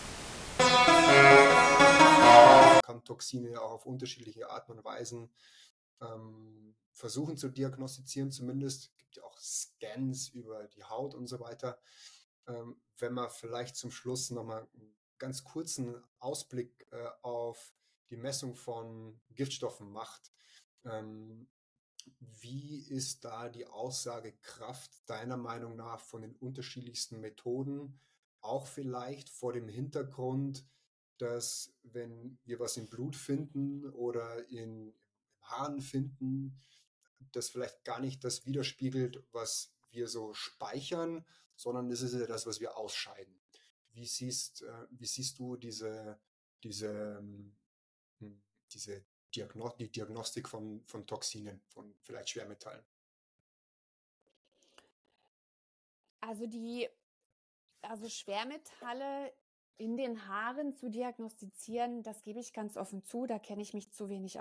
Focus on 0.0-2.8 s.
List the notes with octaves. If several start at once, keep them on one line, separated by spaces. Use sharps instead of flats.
B3
E4
C#3
C#4
B3
C#4
D#4
A#2
C3
E4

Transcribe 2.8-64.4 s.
kann Toxine auch auf unterschiedliche Arten und Weisen ähm, versuchen zu diagnostizieren. Zumindest gibt ja auch Scans über die Haut und so weiter ähm, wenn man vielleicht zum Schluss nochmal einen ganz kurzen Ausblick äh, auf die Messung von Giftstoffen macht. Ähm, wie ist da die Aussagekraft deiner Meinung nach von den unterschiedlichsten Methoden? Auch vielleicht vor dem Hintergrund, dass wenn wir was im Blut finden oder in, Haaren finden, das vielleicht gar nicht das widerspiegelt, was wir so speichern, sondern es ist ja das, was wir ausscheiden. Wie siehst, äh, wie siehst du diese, diese, hm, diese Diagno die Diagnostik von, von Toxinen, von vielleicht Schwermetallen? Also die, also Schwermetalle in den Haaren zu diagnostizieren, das gebe ich ganz offen zu, da kenne ich mich zu wenig